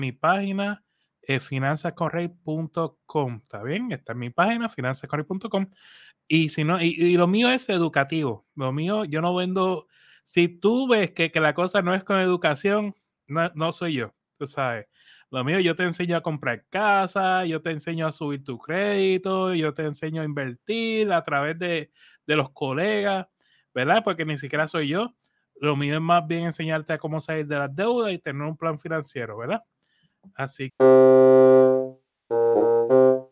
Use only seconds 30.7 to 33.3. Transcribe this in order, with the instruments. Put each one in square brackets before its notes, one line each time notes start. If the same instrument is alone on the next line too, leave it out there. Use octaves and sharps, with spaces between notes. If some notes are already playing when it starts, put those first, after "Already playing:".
[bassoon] C3
A#2
G#2
A#2
C3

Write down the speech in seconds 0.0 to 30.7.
mi página eh, finanzascorrey.com. ¿Está bien? Está en mi página finanzascorrey.com. Y si no, y, y, lo mío es educativo. Lo mío, yo no vendo. Si tú ves que, que la cosa no es con educación, no, no, soy yo. Tú sabes. Lo mío, yo te enseño a comprar casa, yo te enseño a subir tu crédito, yo te enseño a invertir a través de, de los colegas, ¿verdad? Porque ni siquiera soy yo. Lo mío es más bien enseñarte a cómo salir de las deudas y tener un plan financiero, ¿verdad? Así